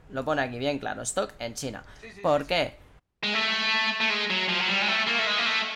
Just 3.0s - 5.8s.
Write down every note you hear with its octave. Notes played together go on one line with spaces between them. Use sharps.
G#3
A3
A3
G#3
F#3
F3
F#3
G3
G#3
A3
A#3
A3
G#3
A#3
A3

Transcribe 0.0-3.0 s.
Lo pone aquí bien claro. Stock en China. Sí, sí, ¿Por sí, qué?